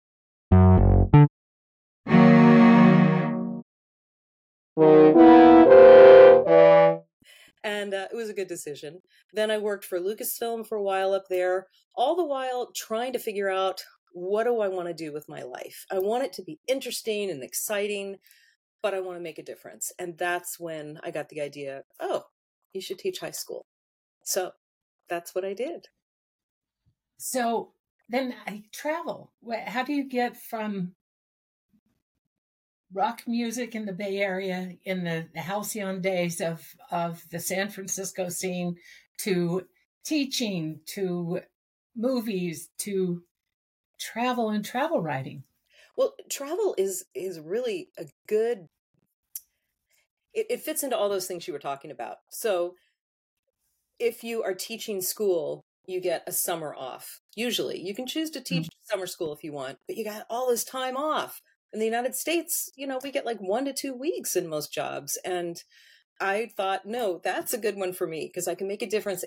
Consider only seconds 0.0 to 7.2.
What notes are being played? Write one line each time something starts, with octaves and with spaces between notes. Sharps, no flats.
F#2
F#1
D3
D#3 F#3 A#3
F#2 D#3
A#3 B3 E4
D#2 A#2 G4 B4 C5
E3 D5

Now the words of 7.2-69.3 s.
and uh, it was a good decision. Then I worked for Lucasfilm for a while up there, all the while trying to figure out what do I want to do with my life. I want it to be interesting and exciting, but I want to make a difference. And that's when I got the idea, oh, you should teach high school. So that's what I did. So then I travel. How do you get from rock music in the Bay Area in the, halcyon days of, of the San Francisco scene to teaching to movies to travel and travel writing. Well, travel is is really a good it, it fits into all those things you were talking about. So if you are teaching school, you get a summer off. Usually, you can choose to teach mm-hmm. summer school if you want, but you got all this time off in the United States, you know, we get like one to two weeks in most jobs. And I thought, no, that's a good one for me because I can make a difference